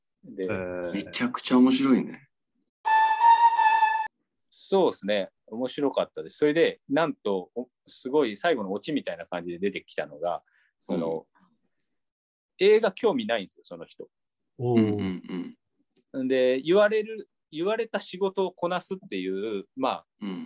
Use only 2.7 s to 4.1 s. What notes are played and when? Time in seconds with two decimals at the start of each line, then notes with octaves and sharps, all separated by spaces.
2.86 A5
3.21 A#5
3.57 A5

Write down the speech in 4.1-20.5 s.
そうですね。面白かったです。それで、なんと、おすごい最後のオチみたいな感じで出てきたのが、その、映画興味ないんですよ、その人。おうん。うーん。んで、言われる、言われた仕事をこなすっていう、まあ、うん。